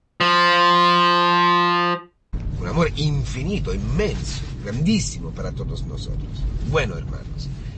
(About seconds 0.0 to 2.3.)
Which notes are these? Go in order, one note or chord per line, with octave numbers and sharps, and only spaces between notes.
F3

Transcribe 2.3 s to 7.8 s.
un amor infinito, inmenso, grandísimo para todos nosotros. Bueno, hermanos,